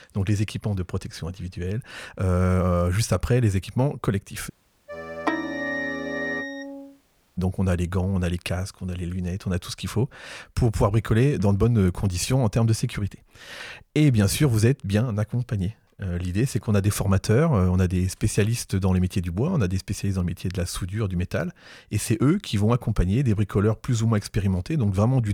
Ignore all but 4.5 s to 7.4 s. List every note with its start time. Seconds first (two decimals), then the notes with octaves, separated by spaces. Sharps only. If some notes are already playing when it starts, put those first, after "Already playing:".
4.89 E2 D5
5.27 C#4 D#4 E4 A#6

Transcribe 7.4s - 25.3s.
Donc on a les gants, on a les casques, on a les lunettes, on a tout ce qu'il faut pour pouvoir bricoler dans de bonnes conditions en termes de sécurité. Et bien sûr, vous êtes bien accompagné. Euh, L'idée, c'est qu'on a des formateurs, euh, on a des spécialistes dans les métiers du bois, on a des spécialistes dans le métier de la soudure, du métal, et c'est eux qui vont accompagner des bricoleurs plus ou moins expérimentés, donc vraiment du